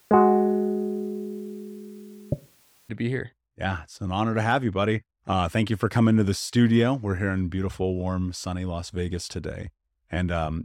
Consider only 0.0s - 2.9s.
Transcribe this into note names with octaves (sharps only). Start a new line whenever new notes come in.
G#3 F#4